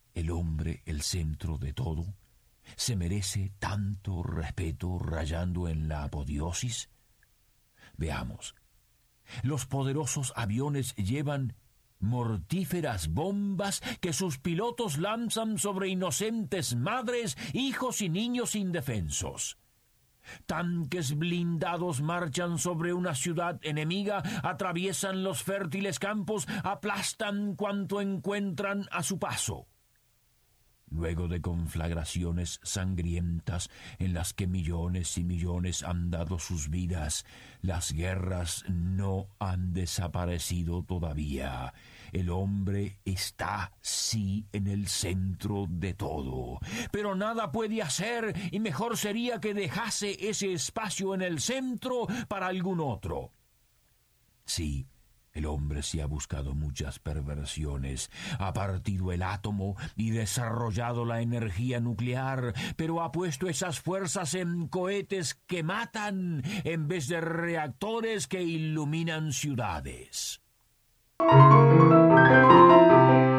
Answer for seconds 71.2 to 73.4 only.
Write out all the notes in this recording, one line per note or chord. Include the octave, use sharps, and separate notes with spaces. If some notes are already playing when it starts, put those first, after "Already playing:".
Already playing: E4 C#6
C#3 A#5
C6
A#3 C#6
E3
C#6
E4 E6
C3
G6
G#6
C4 G6
C6
F3 A#5
C6
E4 A#5
C3
C4